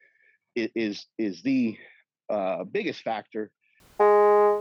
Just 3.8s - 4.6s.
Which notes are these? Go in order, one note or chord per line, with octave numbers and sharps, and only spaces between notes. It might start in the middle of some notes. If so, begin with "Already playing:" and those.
G#3